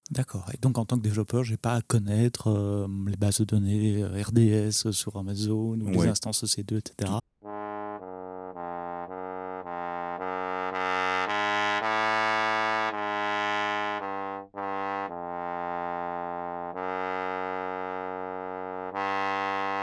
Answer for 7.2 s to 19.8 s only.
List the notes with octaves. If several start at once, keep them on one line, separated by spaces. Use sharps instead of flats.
G#2
F#2
F2
F#2
F2
F#2
F#2
G#2
A2
G#2
G2
G2
F2
F#2
G2